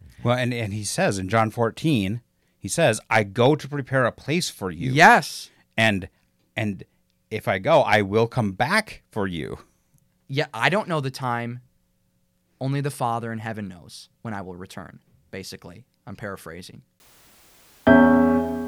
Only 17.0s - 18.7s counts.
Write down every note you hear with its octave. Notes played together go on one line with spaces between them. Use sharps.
E2 C#4 E5 G6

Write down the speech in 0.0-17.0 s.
Well, and, and he says in John 14, he says, I go to prepare a place for you. yes And and if I go, I will come back for you. Yeah i don't know the time. Only the father in heaven knows when i will return basically. I'm paraphrasing.